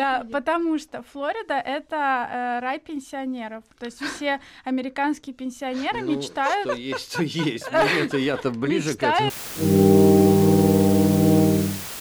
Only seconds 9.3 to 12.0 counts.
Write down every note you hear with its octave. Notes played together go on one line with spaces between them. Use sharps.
G2 D#3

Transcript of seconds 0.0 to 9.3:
Да, потому что Флорида— это э, рай пенсионеров. То есть все американские пенсионеры Ну, мечтают... Что есть, то есть. Ну, это я-то ближе к этому.